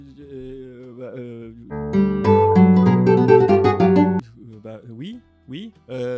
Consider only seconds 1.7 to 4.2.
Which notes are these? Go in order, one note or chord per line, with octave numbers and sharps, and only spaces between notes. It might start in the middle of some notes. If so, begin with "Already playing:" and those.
Already playing: D2
G3
G2 A4 B4
F#3
B4
B2 G#4 A#4
G4 A4
B3
G4 A4
F#4
G2 F4 G4
F#4 G#4
F#3 F4 G4
D4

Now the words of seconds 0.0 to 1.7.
euh, bah, euh,